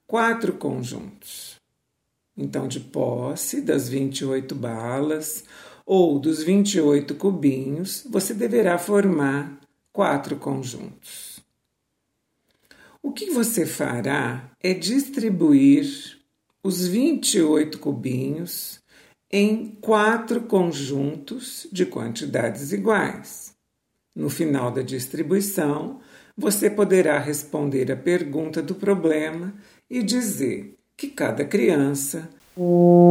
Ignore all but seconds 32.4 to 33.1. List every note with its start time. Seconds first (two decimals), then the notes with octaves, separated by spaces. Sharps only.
32.59 F3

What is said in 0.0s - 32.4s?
quatro conjuntos. Então, de posse das 28 balas ou dos 28 cubinhos, você deverá formar quatro conjuntos. O que você fará é distribuir os 28 cubinhos em quatro conjuntos de quantidades iguais. No final da distribuição, você poderá responder a pergunta do problema e dizer que cada criança